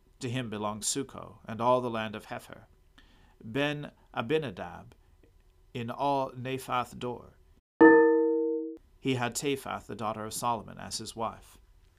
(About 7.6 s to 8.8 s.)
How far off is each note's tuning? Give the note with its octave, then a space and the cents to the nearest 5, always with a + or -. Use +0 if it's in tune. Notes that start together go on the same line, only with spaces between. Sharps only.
E4 -30 A#4 +0